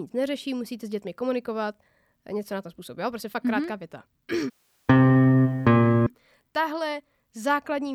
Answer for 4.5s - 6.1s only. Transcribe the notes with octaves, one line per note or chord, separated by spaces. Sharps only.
C3
A#2